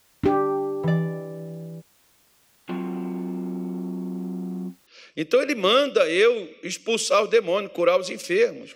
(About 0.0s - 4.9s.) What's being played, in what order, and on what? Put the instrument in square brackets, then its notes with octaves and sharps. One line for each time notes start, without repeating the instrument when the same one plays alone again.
[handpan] D4 G4
[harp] E3 D5
[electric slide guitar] F#3 C4 F4 F#4